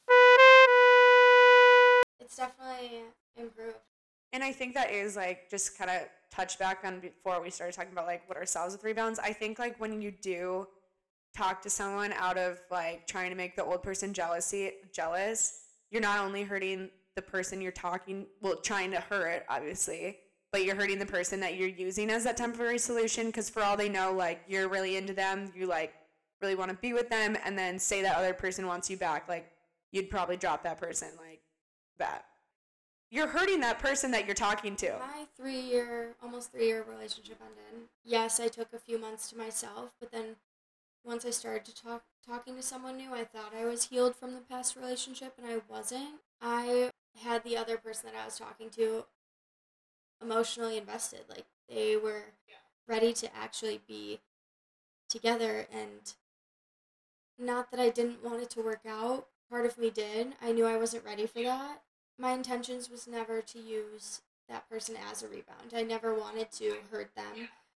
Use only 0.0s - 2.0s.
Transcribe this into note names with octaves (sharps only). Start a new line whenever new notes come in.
B4
C5
B4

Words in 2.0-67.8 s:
it's definitely improved. And I think that is like just kind of touch back on before we started talking about like what are ourselves with rebounds. I think like when you do talk to someone out of like trying to make the old person jealousy jealous, you're not only hurting the person you're talking well trying to hurt obviously, but you're hurting the person that you're using as that temporary solution because for all they know like you're really into them, you like really want to be with them and then say that other person wants you back like you'd probably drop that person like that. You're hurting that person that you're talking to. My three year, almost three year relationship ended. Yes, I took a few months to myself, but then once I started to talk talking to someone new, I thought I was healed from the past relationship, and I wasn't. I had the other person that I was talking to emotionally invested. Like they were ready to actually be together, and not that I didn't want it to work out. Part of me did. I knew I wasn't ready for that. My intentions was never to use that person as a rebound. I never wanted to hurt them.